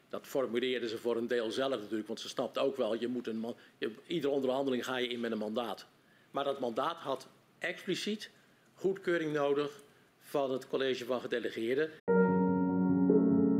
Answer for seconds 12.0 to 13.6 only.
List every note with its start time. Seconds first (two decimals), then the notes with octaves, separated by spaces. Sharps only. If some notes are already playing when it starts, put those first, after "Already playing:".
12.08 F#3 A#4
12.28 C#3
12.48 C#3
12.69 F#3
12.89 C#3
13.09 A3
13.31 C#3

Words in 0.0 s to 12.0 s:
Dat formuleerden ze voor een deel zelf natuurlijk, want ze snapten ook wel, je moet een iedere onderhandeling ga je in met een mandaat. Maar dat mandaat had expliciet goedkeuring nodig van het college van gedelegeerden.